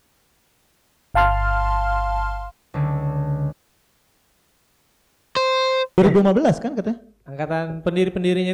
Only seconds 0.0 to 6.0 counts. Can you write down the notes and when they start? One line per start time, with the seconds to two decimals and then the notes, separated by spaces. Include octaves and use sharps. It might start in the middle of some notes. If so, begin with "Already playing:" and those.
1.14 G1 F5 A5 C6 F6
2.74 C#2 D3
5.36 C5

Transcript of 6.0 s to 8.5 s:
2015 kan katanya? Angkatan pendiri-pendirinya